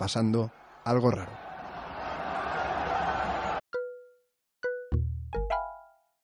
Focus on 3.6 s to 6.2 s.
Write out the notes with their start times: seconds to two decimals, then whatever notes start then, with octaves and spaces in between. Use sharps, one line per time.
3.73 B4 F6
4.63 B4 F#6
4.92 D#2 A#2
5.33 G1 A#4 G#5
5.50 E5 F5 G5 G#5 B5 F6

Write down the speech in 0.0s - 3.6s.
pasando algo raro.